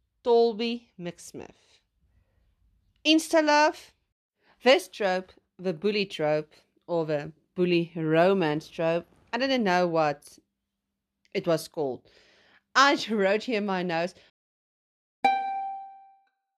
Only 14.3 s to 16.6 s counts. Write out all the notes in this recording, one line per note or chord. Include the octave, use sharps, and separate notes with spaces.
G5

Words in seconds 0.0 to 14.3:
Tobly McSmith. Insta love. This trope, the bully trope, or the bully romance trope, I didn't know what it was called. I wrote here my notes,